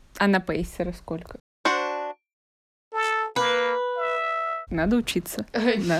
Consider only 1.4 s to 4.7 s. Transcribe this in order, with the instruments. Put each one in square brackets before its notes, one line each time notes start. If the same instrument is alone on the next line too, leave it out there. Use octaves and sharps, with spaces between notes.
[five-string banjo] D4 F#4 C5
[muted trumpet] A4
[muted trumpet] A#3 [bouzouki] B4
[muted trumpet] E5